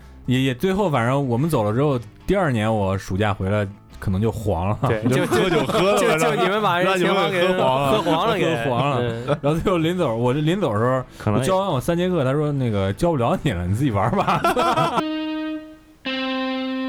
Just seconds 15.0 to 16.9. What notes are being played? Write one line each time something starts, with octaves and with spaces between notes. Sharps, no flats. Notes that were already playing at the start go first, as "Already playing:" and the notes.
Already playing: D#4
C4